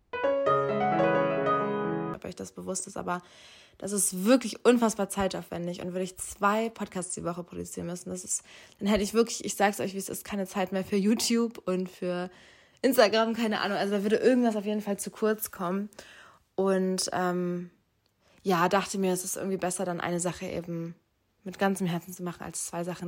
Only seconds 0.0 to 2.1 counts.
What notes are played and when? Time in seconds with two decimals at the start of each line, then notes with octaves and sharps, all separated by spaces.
0.13 B4
0.23 C#4 C#5
0.46 C#3 D#5
0.69 G#3 E5
0.80 F#5
0.91 E3 E5
0.99 C#5
1.03 B4
1.14 C#4 C#5
1.30 E5
1.37 C#3
1.46 D#5
1.61 G#3
1.84 E3